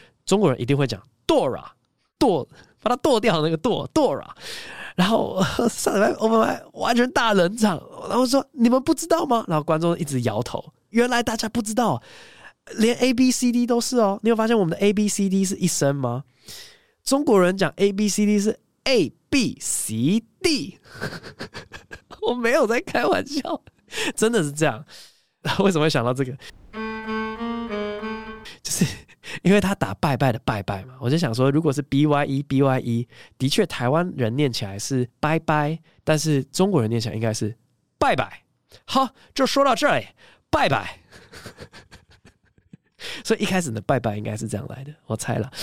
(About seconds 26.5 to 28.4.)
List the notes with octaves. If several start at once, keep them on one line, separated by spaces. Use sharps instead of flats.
A3
A3
A#3
G#3
A3